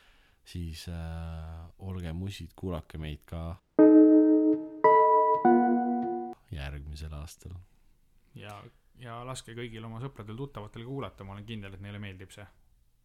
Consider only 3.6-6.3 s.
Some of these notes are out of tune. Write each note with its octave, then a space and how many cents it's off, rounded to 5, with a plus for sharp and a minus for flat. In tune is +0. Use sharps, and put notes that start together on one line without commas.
D#4 +0 A4 -35
A4 +0 D#5 +0 B5 -10
B3 -45 F4 +0 F#5 +0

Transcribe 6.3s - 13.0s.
järgmisel aastal. ja, ja laske kõigil oma sõpradel-tuttavatel kuulata, ma olen kindel, et neile meeldib see.